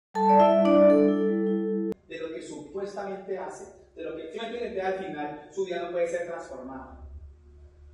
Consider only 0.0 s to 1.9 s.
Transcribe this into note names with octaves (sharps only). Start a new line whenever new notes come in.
G3 A4 A5
E4 D5
E4 E5
G3
D4 D5
E4
G3 A4
E4
G3
E4
G3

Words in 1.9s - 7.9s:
de lo que supuestamente hace, de lo que finalmente al final su vida no puede ser transformada.